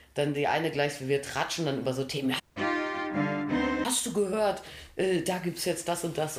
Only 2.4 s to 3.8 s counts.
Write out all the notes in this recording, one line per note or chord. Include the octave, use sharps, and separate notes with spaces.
D#4 F4 G4
D3 G3 F5
D2 B3 C4 D#4 C5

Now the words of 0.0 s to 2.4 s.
Dann die eine gleich, wir tratschen dann über so Themen.